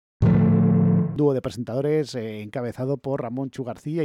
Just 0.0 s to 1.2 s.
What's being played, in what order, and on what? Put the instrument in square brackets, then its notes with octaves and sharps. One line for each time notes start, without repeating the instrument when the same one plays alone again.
[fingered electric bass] A2 D3 F3 A3